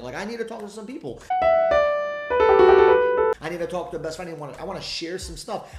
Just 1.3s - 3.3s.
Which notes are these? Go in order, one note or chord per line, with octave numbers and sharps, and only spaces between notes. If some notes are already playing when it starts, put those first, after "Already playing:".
Already playing: F#5
E5
D5
B4
A4
G4
F#4
G4
A4
B4
A4